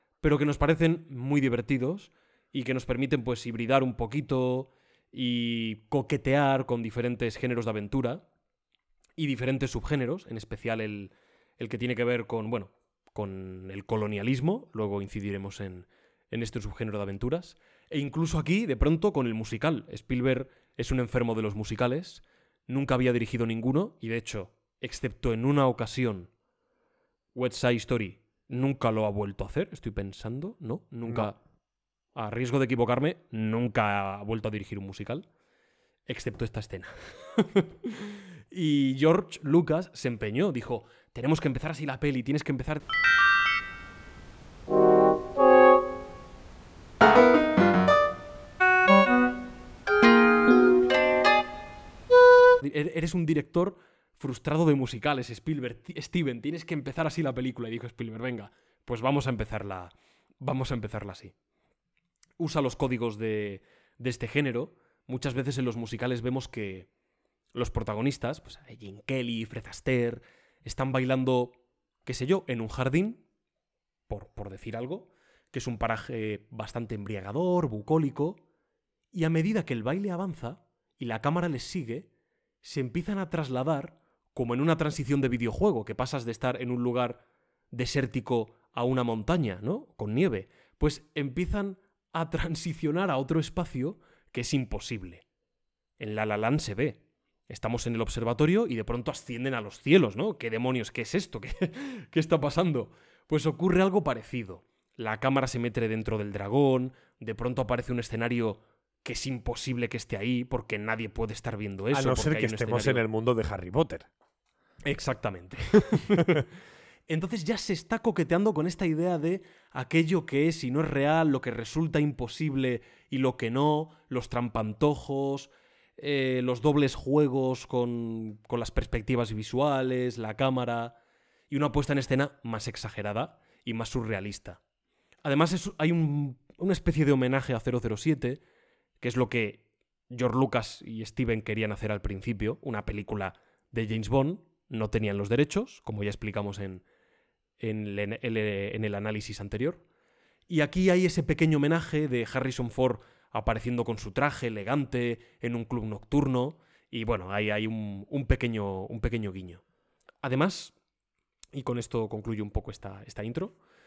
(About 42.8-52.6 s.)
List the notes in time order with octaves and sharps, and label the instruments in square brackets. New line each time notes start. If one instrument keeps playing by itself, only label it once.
[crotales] E6 B6
F6 G6 A#6 D7 E7
D6 G6 A#6
E6 C#7
[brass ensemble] D#3 G3 C4 F#4
C4 F#4 G#4 C#5
[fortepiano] C#2 A3 G#4 F#5 A#5 F6
B3 E4 A#4
D#4
G2 F4
F#2
D5 D#6
[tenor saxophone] F#4
[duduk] G3 [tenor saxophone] C#5
[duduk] B3 [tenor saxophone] F#4
[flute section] G#4 D#6 F6 [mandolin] G5
[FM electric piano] A#3 [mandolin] D#4 F4 G5
[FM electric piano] B3 F#4
[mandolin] C4 D4 [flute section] D#5
[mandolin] G#4 D5
[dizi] B4